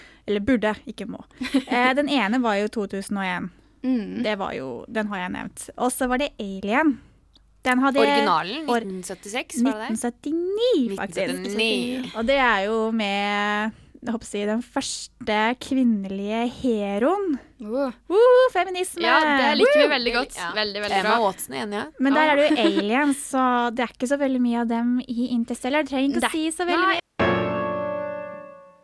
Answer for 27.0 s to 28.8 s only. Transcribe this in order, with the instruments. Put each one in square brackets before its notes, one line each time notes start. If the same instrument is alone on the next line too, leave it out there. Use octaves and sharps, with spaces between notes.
[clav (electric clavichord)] F#2 A#2 A3 [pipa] F3 E5 [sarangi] D4 [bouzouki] C#5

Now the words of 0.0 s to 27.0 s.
Eller burde, ikke må. Eh, den ene var jo 2001. Det var jo, Den har jeg nevnt. Og så var det Alien. Den hadde Originalen, or- 1976, var det det? 1979, faktisk. 1979. Og det er jo med jeg håper å si, den første kvinnelige heroen. Uh. Uh, feminisme! Ja, det liker vi veldig godt. Ja. Veldig, veldig bra. Åtsen igjen, ja. Men der er det jo aliens, så det er ikke så veldig mye av dem i Interstellar. Du trenger ikke Det- å si så veldig Nei, mye.